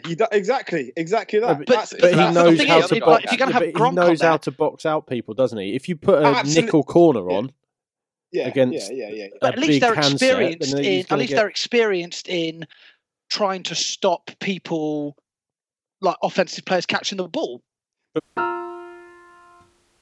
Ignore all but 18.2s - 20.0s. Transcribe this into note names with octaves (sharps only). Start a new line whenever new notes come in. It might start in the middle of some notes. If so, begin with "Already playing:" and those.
F4 A#5 E6 F6